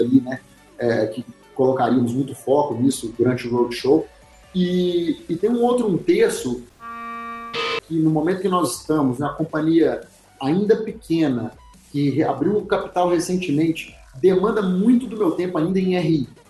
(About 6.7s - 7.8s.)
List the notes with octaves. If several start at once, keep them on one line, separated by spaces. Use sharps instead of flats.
A#3
D3 C4 E4 A4 A#4 D#6